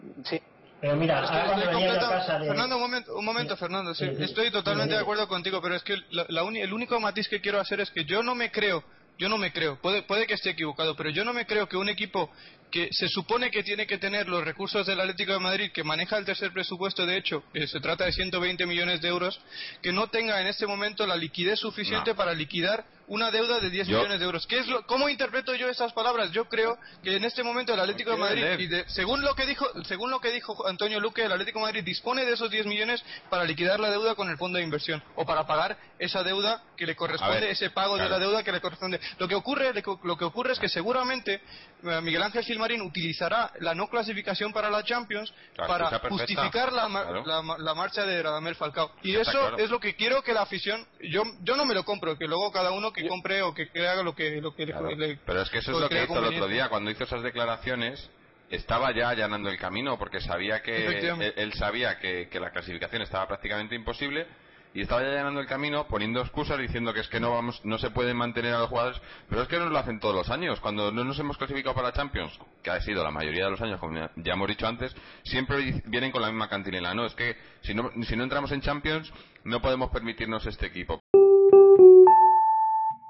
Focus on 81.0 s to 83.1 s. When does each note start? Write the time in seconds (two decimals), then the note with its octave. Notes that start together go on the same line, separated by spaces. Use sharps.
81.14 G4
81.53 G4
81.79 F#4
82.07 A5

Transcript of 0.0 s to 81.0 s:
Sí. Pero mira, Estoy- ahora cuando estoy venía yo a completa- casa de... Fernando, un momento, un momento. Fernando. sí, Sí, sí. estoy totalmente de acuerdo contigo, pero es que la- la uni- el único matiz que quiero hacer es que yo no me creo, yo no me creo, puede, puede que esté equivocado, pero yo no me creo que un equipo que se supone que tiene que tener los recursos del Atlético de Madrid, que maneja el tercer presupuesto, de hecho, que se trata de 120 millones de euros, que no tenga en este momento la liquidez suficiente No. para liquidar una deuda de 10 millones de euros. ¿Qué es lo, ¿Cómo interpreto yo esas palabras? Yo creo que en este momento el Atlético de Madrid, y según lo que dijo según lo que dijo Antonio Luque, el Atlético de Madrid dispone de esos 10 millones para liquidar la deuda con el fondo de inversión o para pagar esa deuda que le corresponde, ese pago de la deuda que le corresponde. Lo que ocurre, lo que ocurre es que seguramente eh, Miguel Ángel Gilmarín utilizará la no clasificación para la Champions para justificar la, la, marcha de Radamel Falcao. Y eso es lo que quiero que la afición, yo, yo no me lo compro, que luego cada uno que compre o que, haga lo que, lo que le, Pero es que eso es lo que hizo el otro día, cuando hizo esas declaraciones, estaba ya allanando el camino porque sabía que él, sabía que, la clasificación estaba prácticamente imposible y estaba ya allanando el camino poniendo excusas diciendo que es que no vamos no se pueden mantener a los jugadores. Pero es que no lo hacen todos los años. Cuando no nos hemos clasificado para la Champions que ha sido la mayoría de los años como ya hemos dicho antes siempre vienen con la misma cantinela no es que si no si no entramos en Champions no podemos permitirnos este equipo.